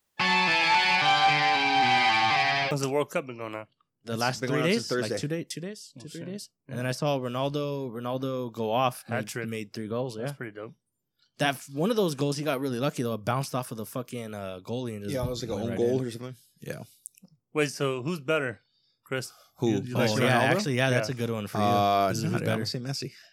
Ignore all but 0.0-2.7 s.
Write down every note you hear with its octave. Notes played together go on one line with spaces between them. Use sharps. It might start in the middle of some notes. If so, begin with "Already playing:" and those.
F#3 A5
E3
A5
F#3
D3 G5
D3
G5
C#3
B2
A2
D3
C#3